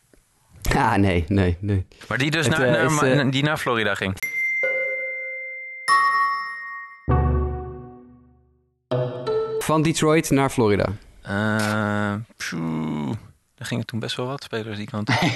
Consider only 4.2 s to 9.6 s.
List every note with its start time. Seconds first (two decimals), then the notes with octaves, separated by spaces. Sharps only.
4.23 C7
4.63 C5
5.88 C#6 D#6 E6 A#6
7.08 D2 B2 F#4
8.92 B2
9.27 A4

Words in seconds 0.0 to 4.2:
Ah, nee, nee, nee. Maar die dus Het, naar, eh, naar, is, eh, die naar Florida ging.